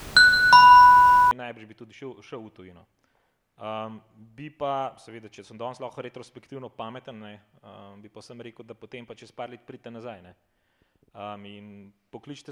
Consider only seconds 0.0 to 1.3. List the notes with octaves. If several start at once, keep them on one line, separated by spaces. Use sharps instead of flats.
F#6
B5